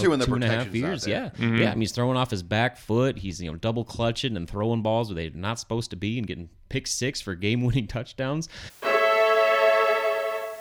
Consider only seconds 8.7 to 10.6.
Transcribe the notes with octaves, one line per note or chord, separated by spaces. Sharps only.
A4 C#5 E5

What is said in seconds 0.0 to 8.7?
you know, when the two and a half years. Yeah, mm-hmm. yeah. I mean, he's throwing off his back foot. He's you know double clutching and throwing balls where they're not supposed to be and getting pick six for game-winning touchdowns.